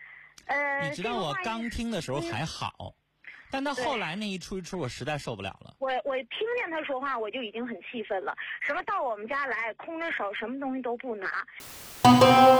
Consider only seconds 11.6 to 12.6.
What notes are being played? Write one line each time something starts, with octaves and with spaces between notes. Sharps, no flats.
B3
C4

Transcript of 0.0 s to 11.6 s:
呃，你知道我刚听的时候还好，但到后来那一出一出，我实在受不了了。我我听见他说话，我就已经很气愤了。什么到我们家来空着手，什么东西都不拿？